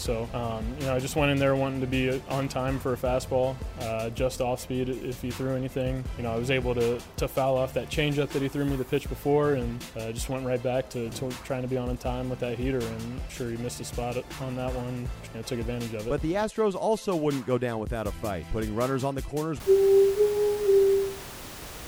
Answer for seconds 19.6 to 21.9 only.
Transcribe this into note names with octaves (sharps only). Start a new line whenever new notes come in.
G4
G#4
G4